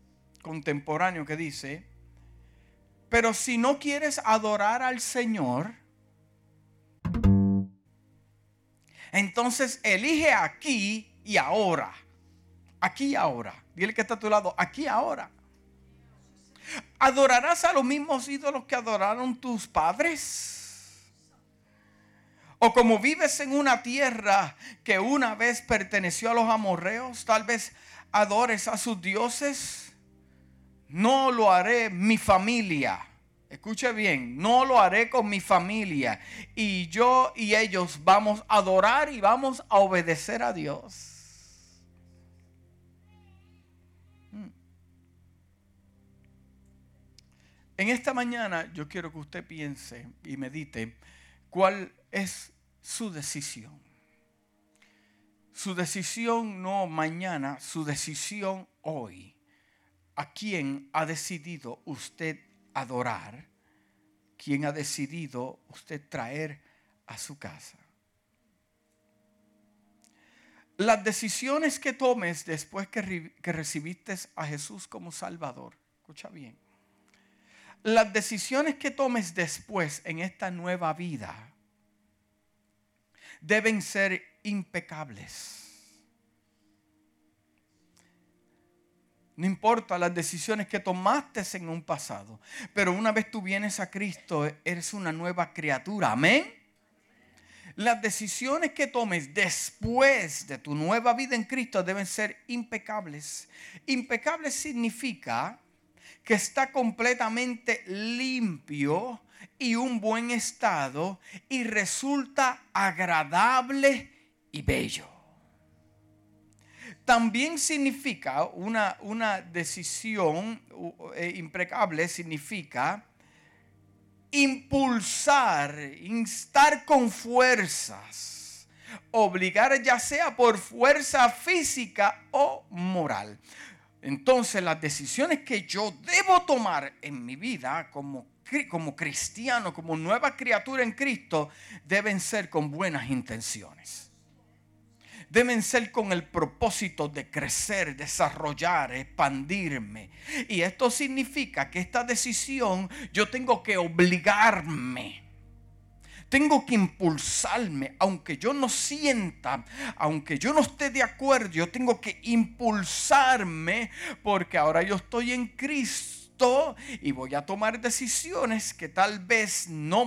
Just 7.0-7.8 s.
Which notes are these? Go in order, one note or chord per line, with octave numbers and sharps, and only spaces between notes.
F3
A#3
G2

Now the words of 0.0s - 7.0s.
contemporáneo que dice, pero si no quieres adorar al Señor,